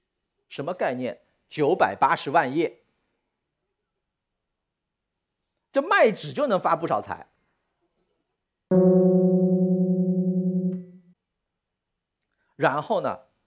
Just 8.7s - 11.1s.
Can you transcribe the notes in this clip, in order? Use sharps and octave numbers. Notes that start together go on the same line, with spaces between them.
F3 F#3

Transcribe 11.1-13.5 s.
然后呢，